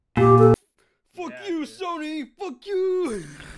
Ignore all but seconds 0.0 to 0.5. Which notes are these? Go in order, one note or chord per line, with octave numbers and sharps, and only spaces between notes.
A#2 G4
A4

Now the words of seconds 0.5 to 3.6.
Fuck Yeah, you, dude. Sony! Fuck you!